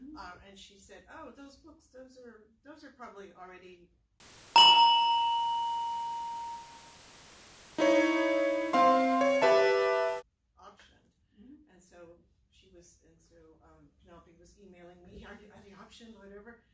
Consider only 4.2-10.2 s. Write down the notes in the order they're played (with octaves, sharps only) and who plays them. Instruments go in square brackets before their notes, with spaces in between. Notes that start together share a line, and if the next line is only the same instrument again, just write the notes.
[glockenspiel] A#5 F#7
[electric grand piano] D#4 E4 C#5
C4 F5 C6
C#5
G4 B4 E5 A5